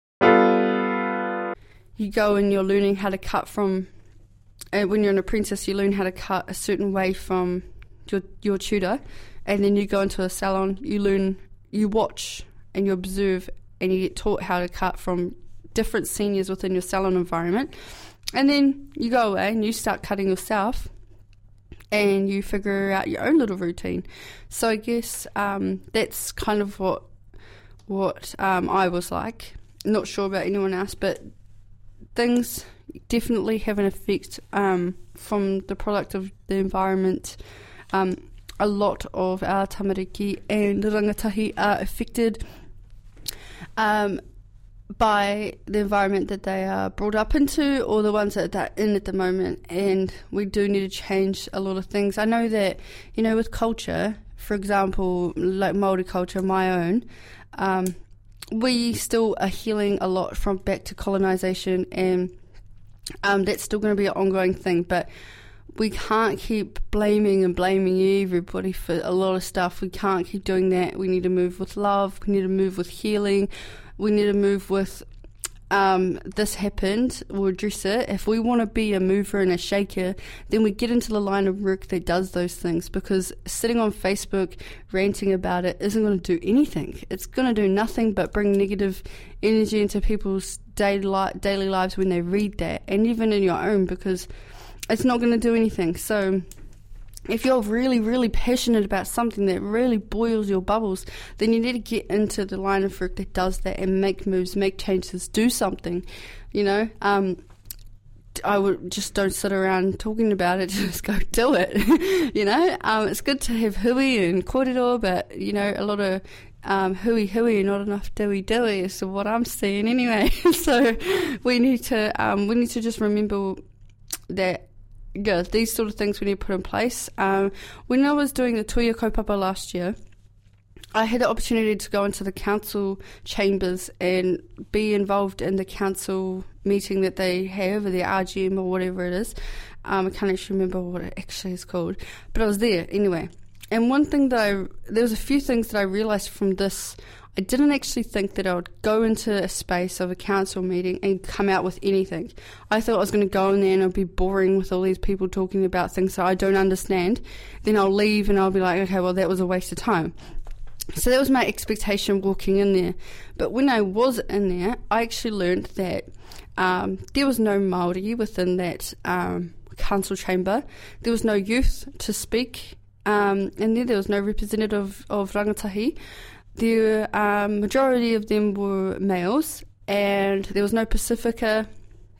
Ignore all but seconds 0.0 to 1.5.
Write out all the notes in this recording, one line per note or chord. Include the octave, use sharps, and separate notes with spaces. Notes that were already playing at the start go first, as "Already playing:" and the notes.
G3 B3 F4 A4